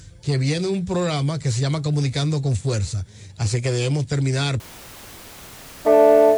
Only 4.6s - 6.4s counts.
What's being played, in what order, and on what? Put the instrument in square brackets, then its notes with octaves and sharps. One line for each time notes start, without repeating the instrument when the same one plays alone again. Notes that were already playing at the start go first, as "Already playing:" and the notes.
[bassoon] A3 [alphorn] D4